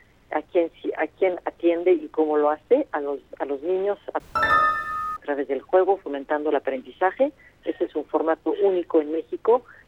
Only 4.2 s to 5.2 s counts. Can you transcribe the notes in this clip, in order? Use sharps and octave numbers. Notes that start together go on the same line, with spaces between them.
E6
A6
D#6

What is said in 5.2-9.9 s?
través del juego, fomentando el aprendizaje. Ese es un formato único en México.